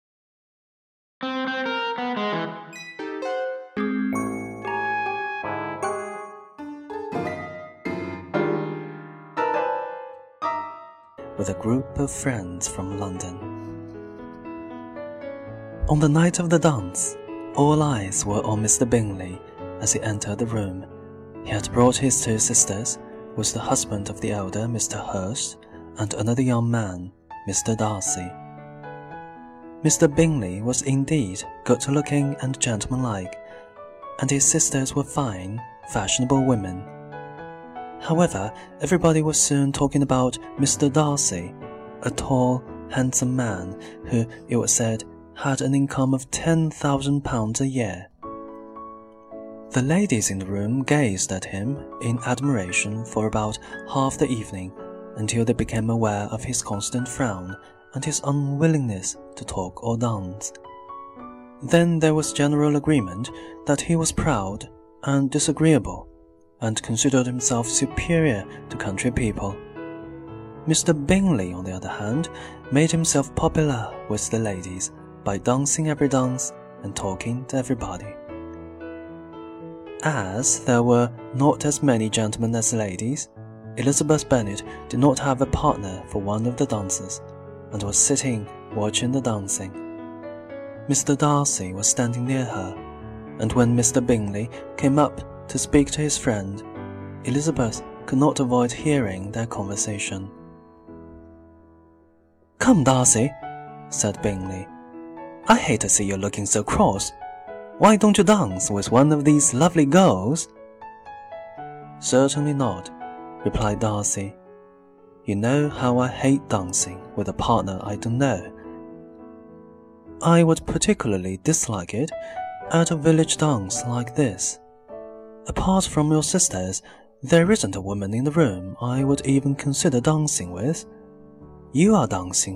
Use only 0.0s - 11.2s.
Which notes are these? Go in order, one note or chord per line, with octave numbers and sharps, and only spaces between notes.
C4
C4
A#4
B3
G#3
E3
B6 D#7
D#4 G4 A4
C5 F#5
G#3 C4 G#4 D6
A1 C#6 C#7
G4 G#5 A#5
G4 G5
G#2 D3 E4
G#3 G4 G#4 G5 C#6 F#6
D4
G#4 A4
G#1 F#2 D#3 F3 A#3 F5
D#5 F5 B6
G#1 F#2 F3 E4 C7
D#3 G3 G#3 D4 F4
A#4 B4 A5 A#5 E6
B4 C5 D5 G#5 A5
E5 A#5 D6 D#6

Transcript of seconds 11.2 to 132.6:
with a group of friends from London. On the night of the dance, all eyes were on Mr. Bingley as he entered the room. He had brought his two sisters, with the husband of the elder Mr. Hurst, and another young man, Mr. Darcy. Mr. Bingley was indeed good looking and gentlemanlike, and his sisters were fine, fashionable women. However, everybody was soon talking about Mr. Darcy, a tall, handsome man who, it was said, had an income of ten thousand pounds a year. The ladies in the room gazed at him in admiration for about half the evening until they became aware of his constant frown and his unwillingness to talk or dance. Then there was general agreement that he was proud and disagreeable, and considered himself superior to country people. Mr. Bingley, on the other hand, made himself popular with the ladies by dancing every dance and talking to everybody. As there were not as many gentlemen as ladies, Elizabeth Bennet did not have a partner for one of the dances, and was sitting watching the dancing. Mr. Darcy was standing near her, and when Mr. Bingley came up to speak to his friend, Elizabeth could not avoid hearing their conversation. Come, Darcy, said Bingley. I hate to see you looking so cross. Why don't you dance with one of these lovely girls? Certainly not, replied Darcy. You know how I hate dancing with a partner I don't know. I would particularly dislike it at a village dance like this. Apart from your sisters, there isn't a woman in the room I would even consider dancing with. You are dancing